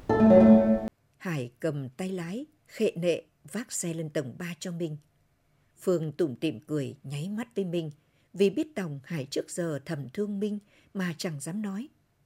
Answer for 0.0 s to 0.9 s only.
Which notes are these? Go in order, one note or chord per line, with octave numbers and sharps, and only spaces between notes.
A4
A3
F#3
A3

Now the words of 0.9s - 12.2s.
Hải cầm tay lái, khệ nệ vác xe lên tầng 3 cho Minh. Phương tủm tỉm cười nháy mắt với Minh vì biết đồng Hải trước giờ thầm thương Minh mà chẳng dám nói.